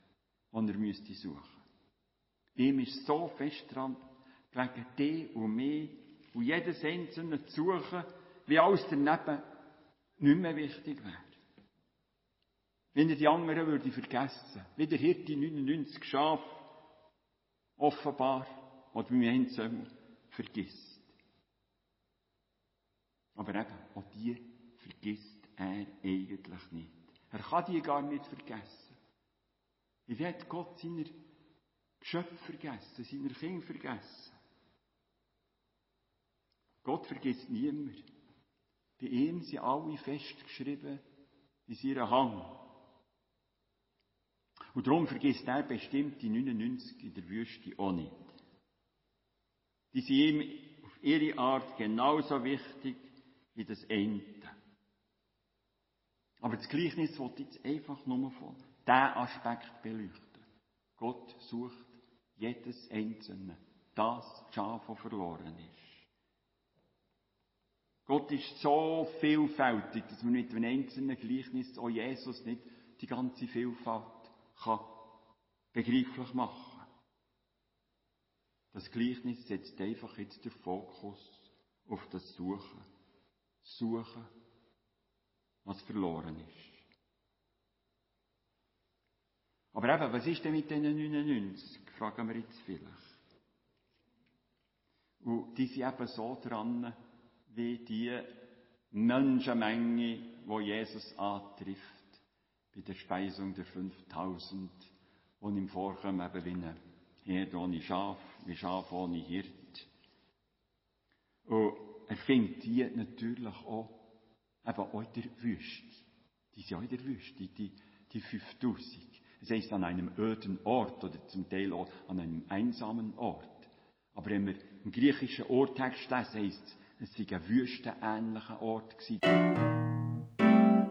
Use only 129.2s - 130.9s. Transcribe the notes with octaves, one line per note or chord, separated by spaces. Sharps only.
F3 D4 F#4 E5
A#2 D#3
G3 A3 C4 E4 G4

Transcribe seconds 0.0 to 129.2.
den er müsste suchen. Ihm ist so fest dran, gelegen, die und mich und jedes Einzelne zu suchen, wie alles daneben nicht mehr wichtig wäre. Wenn er die anderen würde vergessen, wie der Hirte 99 Schafe offenbar oder beim Einzelnen vergisst. Aber eben, auch die vergisst er eigentlich nicht. Er kann die gar nicht vergessen. Wie wird Gott seine Geschöpfe vergessen, seine Kinder vergessen? Gott vergisst niemand. Bei ihm sind alle festgeschrieben in seiner Hand. Und darum vergisst er bestimmt die 99 in der Wüste auch nicht. Die sind ihm auf ihre Art genauso wichtig wie das Ende. Aber das Gleichnis wird jetzt einfach nur von diesem Aspekt beleuchten. Gott sucht jedes Einzelne. Das Schaf, das verloren ist. Gott ist so vielfältig, dass man mit einem einzelnen Gleichnis auch Jesus nicht die ganze Vielfalt kann begreiflich machen. Das Gleichnis setzt einfach jetzt den Fokus auf das Suchen. Suchen, was verloren ist. Aber eben, was ist denn mit diesen 99? Fragen wir jetzt vielleicht. Und die sind eben so dran, wie die Menschenmenge, wo Jesus antrifft, bei der Speisung der 5000, und ihm vorkommen eben wie ein Herd ohne Schaf, wie Schaf ohne Hirt. Und er findet die natürlich auch, eben auch in der Wüste. Die sind auch in der Wüste, die, die 5000. Es heißt an einem öden Ort oder zum Teil auch an einem einsamen Ort. Aber wenn wir im griechischen Urtext lesen, heisst es, es sei ein wüstenähnlicher Ort gewesen.